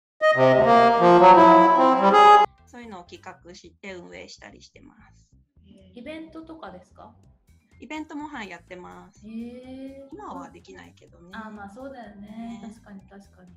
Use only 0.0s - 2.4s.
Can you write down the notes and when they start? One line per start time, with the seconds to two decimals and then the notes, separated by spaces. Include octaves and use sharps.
0.22 D#5
0.35 C3
0.53 D2
0.66 A#3
1.00 F3
1.20 F#3
1.36 E4
1.78 C4
2.00 G3
2.12 G#4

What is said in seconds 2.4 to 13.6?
そういうのを企画して運営したりしてます。イベントとかですか？イベントもはいやってます。へえ今はできないけどね。あまあそうだよね。ね。確かに確かに。